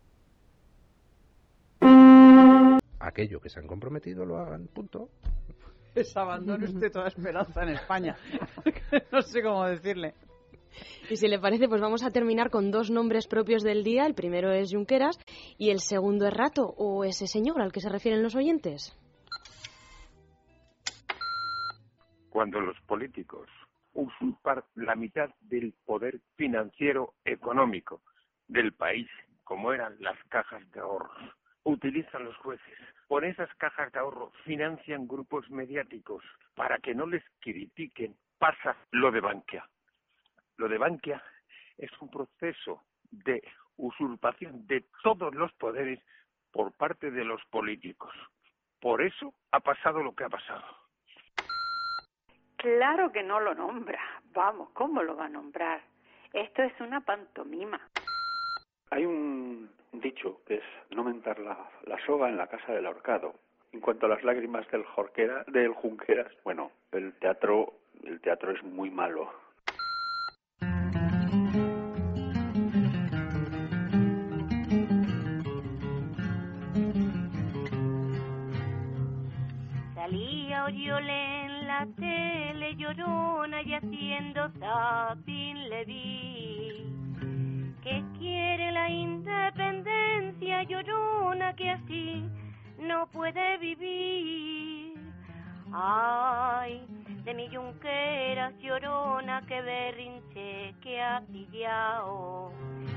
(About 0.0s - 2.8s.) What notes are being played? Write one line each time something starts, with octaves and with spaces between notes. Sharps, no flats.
C4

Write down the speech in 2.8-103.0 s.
aquello que se han comprometido lo hagan. Punto. Desabandone usted toda esperanza en España. no sé cómo decirle. Y si le parece, pues vamos a terminar con dos nombres propios del día. El primero es Junqueras y el segundo es Rato, o ese señor al que se refieren los oyentes. cuando los políticos usurpan la mitad del poder financiero económico del país, como eran las cajas de ahorros, utilizan los jueces. Por esas cajas de ahorro financian grupos mediáticos para que no les critiquen. Pasa lo de Bankia. Lo de Bankia es un proceso de usurpación de todos los poderes por parte de los políticos. Por eso ha pasado lo que ha pasado. Claro que no lo nombra. Vamos, ¿cómo lo va a nombrar? Esto es una pantomima. Hay un dicho que es no mentar la, la soga en la casa del ahorcado. En cuanto a las lágrimas del, Jorquera, del Junqueras, bueno, el teatro, el teatro es muy malo. Llorona y haciendo zapping le vi que quiere la independencia llorona que así no puede vivir. Ay, de mi yunqueras llorona que berrinche que ha pillado,